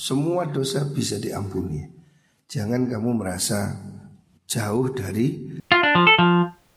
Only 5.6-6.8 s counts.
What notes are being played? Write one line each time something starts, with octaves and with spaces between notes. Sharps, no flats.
F4
D4
F3
A4
F3